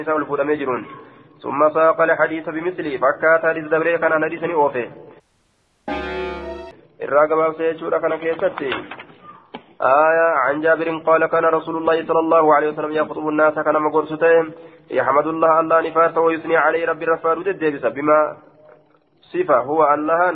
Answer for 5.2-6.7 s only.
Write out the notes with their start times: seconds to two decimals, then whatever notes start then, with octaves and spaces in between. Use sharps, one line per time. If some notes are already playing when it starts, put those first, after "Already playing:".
5.88 C#2 F3 C#4 D4 F#4 D#5
6.31 E5 A#5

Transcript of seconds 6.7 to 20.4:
الراقب سيشور كان كيستي. آية عن جابر قال كان رسول الله صلى الله عليه وسلم يخطب الناس كان مقرستين يحمد الله الله نفاس ويثني عليه ربي رفار بما صفة. هو الله